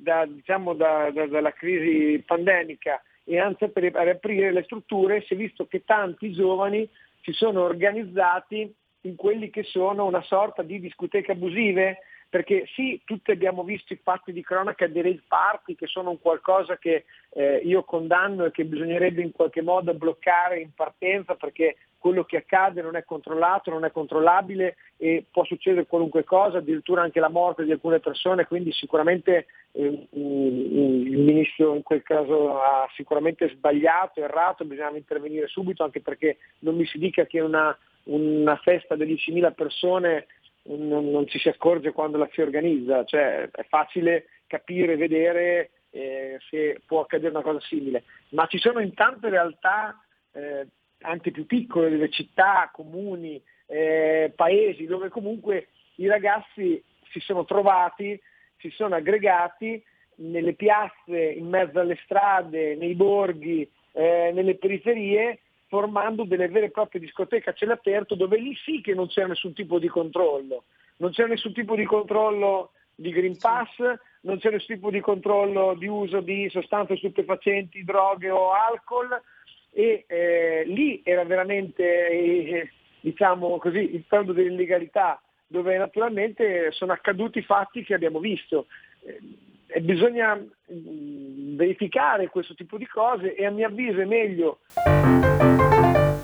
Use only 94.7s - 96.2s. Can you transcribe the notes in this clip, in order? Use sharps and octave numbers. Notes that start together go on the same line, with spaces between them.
F5
G1 D5
F2 C3
G1 C5
F2 C3 D5
G1 C5 C6
A4 A5
F2 C3
F4 F5
G1 D5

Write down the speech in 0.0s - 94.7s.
da, diciamo, da, da, dalla crisi pandemica e anzi per riaprire le strutture, si è visto che tanti giovani si sono organizzati in quelli che sono una sorta di discoteche abusive, perché sì, tutti abbiamo visto i fatti di cronaca dei rave party che sono un qualcosa che eh, io condanno e che bisognerebbe in qualche modo bloccare in partenza perché quello che accade non è controllato, non è controllabile e può succedere qualunque cosa, addirittura anche la morte di alcune persone, quindi sicuramente eh, il ministro in quel caso ha sicuramente sbagliato, errato, bisognava intervenire subito anche perché non mi si dica che una, una festa di 10.000 persone non, non, ci si accorge quando la si organizza, cioè è facile capire, vedere eh, se può accadere una cosa simile, ma ci sono in tante realtà eh, anche più piccole, delle città, comuni, eh, paesi, dove comunque i ragazzi si sono trovati, si sono aggregati nelle piazze, in mezzo alle strade, nei borghi, eh, nelle periferie formando delle vere e proprie discoteche a cielo aperto dove lì sì che non c'era nessun tipo di controllo, non c'era nessun tipo di controllo di Green Pass, non c'era nessun tipo di controllo di uso di sostanze stupefacenti, droghe o alcol. E eh, lì era veramente eh, diciamo così, il periodo dell'illegalità dove naturalmente sono accaduti fatti che abbiamo visto. Eh, e bisogna mm, verificare questo tipo di cose e a mio avviso è meglio